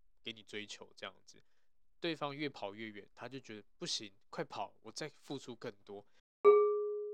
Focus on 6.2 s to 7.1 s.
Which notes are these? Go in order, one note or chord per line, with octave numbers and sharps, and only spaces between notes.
G#4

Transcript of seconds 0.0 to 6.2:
给你追求这样子。对方越跑越远，他就觉得不行，快跑，我再付出更多，